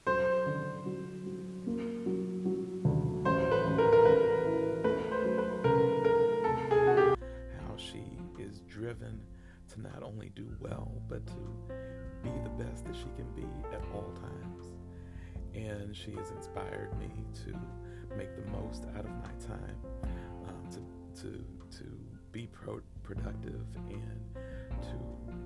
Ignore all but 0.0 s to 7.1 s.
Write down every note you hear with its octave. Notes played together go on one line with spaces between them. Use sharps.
F#3 C5
D3
F#3
F#3
A#3
F#3
F#3
D2
A1 C5
B4
A1
A#4
A#4
A1 B4
E3
A3 B4
C5
F#3
B4
C#3 A#4
A3 A#4
C3 A4
G#4
C3 F#4
G4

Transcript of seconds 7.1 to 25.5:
how she is driven to not only do well but to be the best that she can be at all times and she has inspired me to make the most out of my time, um, to to to be pro- productive and to